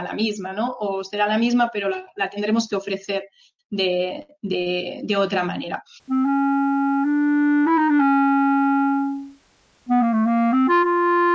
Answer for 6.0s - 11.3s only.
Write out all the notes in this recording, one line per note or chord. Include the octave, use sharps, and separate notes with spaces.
C4
C#4
D4
E4
D#4
D4
C#4
B3
A#3
A3
A#3
C4
F4
F4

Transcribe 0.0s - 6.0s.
la misma, ¿no? O será la misma, pero la, tendremos que ofrecer de, de otra manera.